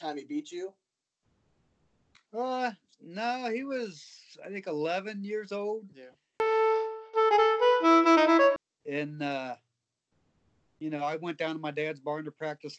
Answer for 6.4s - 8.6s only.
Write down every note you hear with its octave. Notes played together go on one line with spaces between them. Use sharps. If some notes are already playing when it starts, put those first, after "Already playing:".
Already playing: A4
A4
G#4
A4
B4
E4
E4
D#4
E4
C#5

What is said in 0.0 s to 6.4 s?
time he beat you? Uh, no, he was I think 11 years old. Yeah.